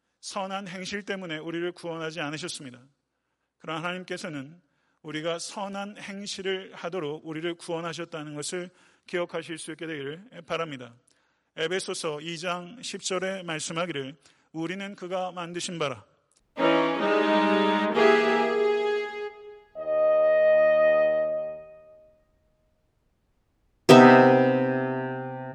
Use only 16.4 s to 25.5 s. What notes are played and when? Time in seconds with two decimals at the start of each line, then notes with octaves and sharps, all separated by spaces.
16.59 E3 C#4 D#4
16.99 G3 G#3 D#4
17.95 E3 A#3 G4 G#4 E5 G#5
18.35 G#4
19.77 D#2 D#5
23.89 C3 B3 D#4 E5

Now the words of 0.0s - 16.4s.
선한 행실 때문에 우리를 구원하지 않으셨습니다. 그러나 하나님께서는 우리가 선한 행실을 하도록 우리를 구원하셨다는 것을 기억하실 수 있게 되기를 바랍니다. 에베소서 2장 10절에 말씀하기를 우리는 그가 만드신 바라